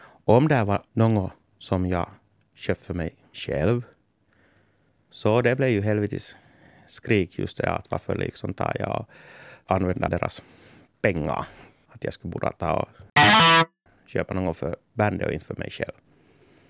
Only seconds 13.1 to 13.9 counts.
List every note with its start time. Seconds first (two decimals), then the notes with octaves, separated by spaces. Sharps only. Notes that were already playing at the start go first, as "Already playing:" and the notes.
13.17 D3
13.23 G#2
13.28 G#3
13.34 A3
13.40 E3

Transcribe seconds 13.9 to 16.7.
köpa något för bandet och inte för mig själv.